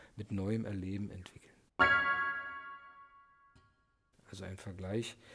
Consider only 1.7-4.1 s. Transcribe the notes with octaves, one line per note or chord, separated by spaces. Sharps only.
C#6 F6 G#6 B6 C#7